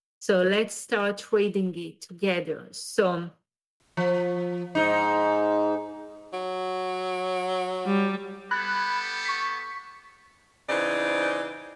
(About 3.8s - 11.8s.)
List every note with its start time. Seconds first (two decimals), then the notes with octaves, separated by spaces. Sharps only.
3.97 F3
4.75 G#2 D#4
6.33 F#3
7.86 G3
8.51 B3 G4 A4 B5 F#6 G#6
9.25 C#6 B6
10.68 C#3 E3 C4 D#4 C5 D5